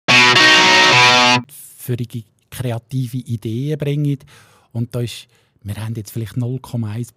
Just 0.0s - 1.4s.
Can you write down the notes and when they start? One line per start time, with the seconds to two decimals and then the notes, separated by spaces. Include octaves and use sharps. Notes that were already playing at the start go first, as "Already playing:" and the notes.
0.10 B2
0.36 F#3 D#4
0.93 B2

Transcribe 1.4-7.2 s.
für ihre kreative Ideen bringen. Und da ist, wir haben jetzt vielleicht 0,1